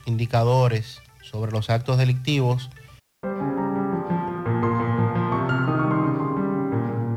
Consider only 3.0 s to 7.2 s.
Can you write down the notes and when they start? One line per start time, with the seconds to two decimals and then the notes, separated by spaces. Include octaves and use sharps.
3.23 G3 C5
3.40 C#3 G#5
3.57 G3 A#5
3.76 G3
3.92 F3
4.10 F3
4.28 F3
4.46 A#2
4.62 A#2 C6
4.80 A#2
4.98 F3
5.15 F3
5.32 C3 C#6
5.49 C3 F6
5.67 D#3 D#6
5.79 C#6
5.85 G3
5.91 C6
6.02 C#3
6.19 C#3 C6
6.37 G3
6.54 C#3
6.72 A#2
6.88 A#2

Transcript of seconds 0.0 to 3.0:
indicadores sobre los actos delictivos